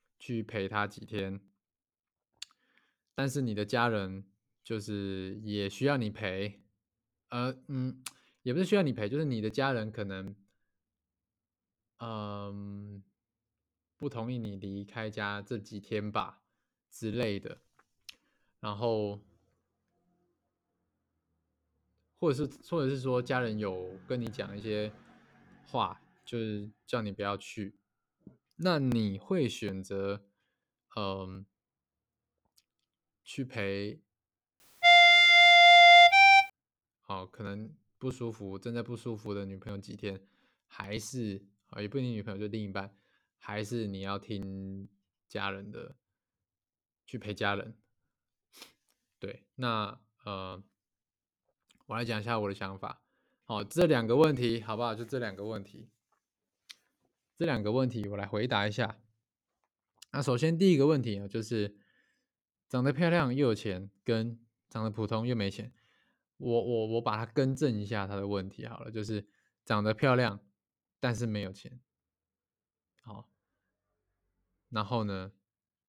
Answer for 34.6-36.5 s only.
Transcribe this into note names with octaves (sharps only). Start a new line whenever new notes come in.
F5
G5